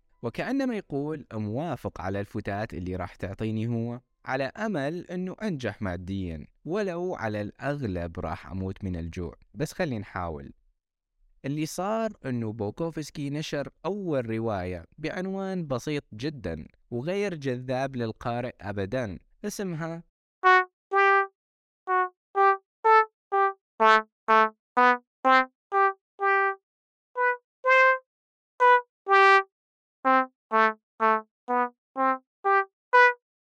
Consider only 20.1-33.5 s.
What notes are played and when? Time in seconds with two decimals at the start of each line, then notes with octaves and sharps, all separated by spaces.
20.45 F#4
20.93 G4
21.88 F#4
22.36 G4
22.85 A4
23.33 G4
23.81 A3
24.29 A3
24.77 B3
25.25 C4
25.73 G4
26.21 G4
27.17 B4
27.65 C5
28.61 B4
29.09 G4
30.05 C4
30.53 A3
31.01 A3
31.49 B3
31.97 C4
32.45 G4
32.94 B4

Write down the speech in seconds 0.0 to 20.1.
وكأنما يقول موافق على الفتات اللي راح تعطيني هو على أمل أنه أنجح ماديا ولو على الأغلب راح أموت من الجوع. بس خلي نحاول. اللي صار أنه بوكوفسكي نشر أول رواية بعنوان بسيط جدا وغير جذاب للقارئ أبدا اسمها